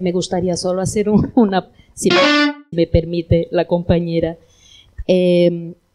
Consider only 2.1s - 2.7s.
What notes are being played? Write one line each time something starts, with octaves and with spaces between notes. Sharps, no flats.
F4
C#5
D4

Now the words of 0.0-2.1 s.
me gustaría solo hacer una, si